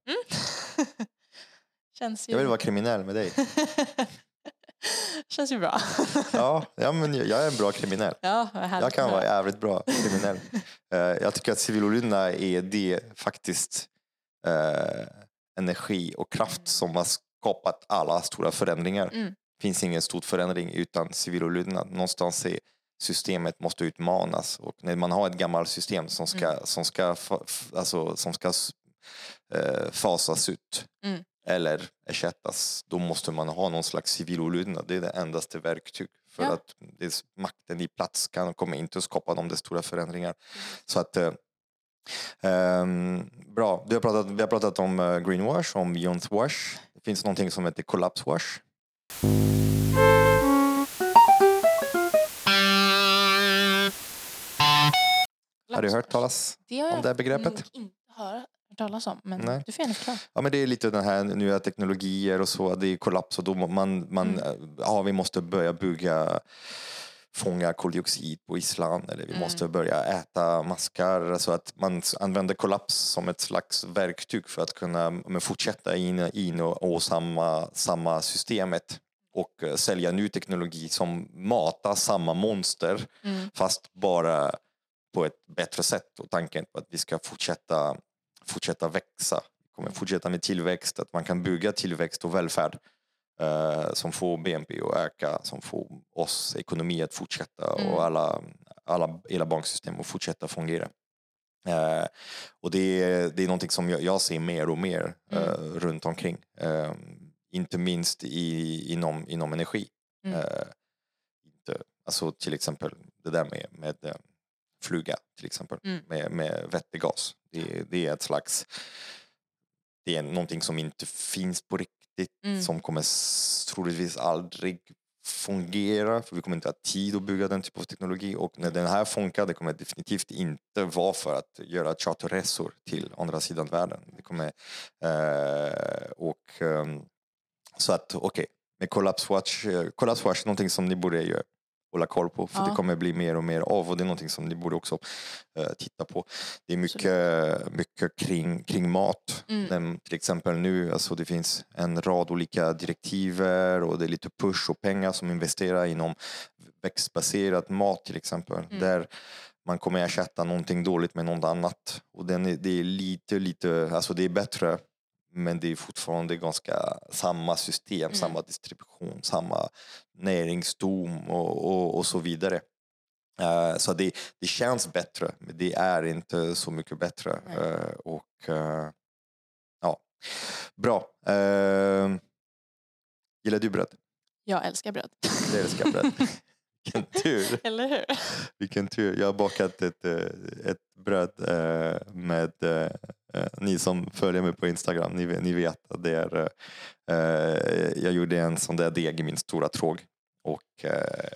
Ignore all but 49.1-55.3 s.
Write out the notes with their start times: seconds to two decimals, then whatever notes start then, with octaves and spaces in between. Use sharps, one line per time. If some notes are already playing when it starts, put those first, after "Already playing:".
49.23 G#1
49.95 A4 C5
50.42 C#4
51.00 F#4
51.16 A#5
51.28 G5
51.40 G4
51.63 E5
51.82 C#5
51.94 F4
52.14 D#5
52.47 G3
54.60 D3
54.94 F#5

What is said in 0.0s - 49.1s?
Mm. Känns ju... Jag vill vara kriminell med dig. Känns ju bra. ja, ja, men jag är en bra kriminell. Ja, jag kan vara jävligt bra kriminell. Eh, jag tycker att civilolydnad är det faktiskt eh, energi och kraft som har skapat alla stora förändringar. Mm finns ingen stor förändring utan civil olydnad. Någonstans är systemet måste utmanas och när man har ett gammalt system som ska, mm. som ska, alltså, som ska äh, fasas ut mm. eller ersättas, då måste man ha någon slags civil olydnad. Det är det endaste verktyg. För ja. att det, makten i plats kan, kommer inte att skapa de stora förändringar. Mm. Så att äh, Um, bra, vi har, pratat, vi har pratat om uh, greenwash, om youthwash. Det finns någonting som heter collapse wash.